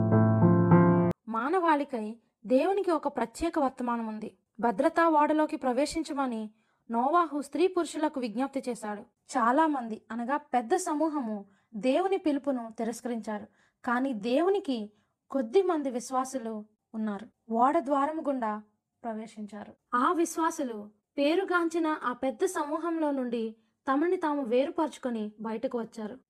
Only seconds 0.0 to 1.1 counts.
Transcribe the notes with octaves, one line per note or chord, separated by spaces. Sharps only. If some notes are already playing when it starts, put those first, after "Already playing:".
Already playing: A2 F3
A2
F3
F3